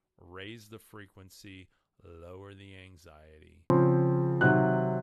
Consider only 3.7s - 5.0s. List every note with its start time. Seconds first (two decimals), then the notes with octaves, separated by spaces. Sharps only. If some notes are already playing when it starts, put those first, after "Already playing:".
Already playing: C#3 F3 C4
4.41 C3 D#3 F#3 F#6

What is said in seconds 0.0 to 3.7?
raise the frequency, lower the anxiety,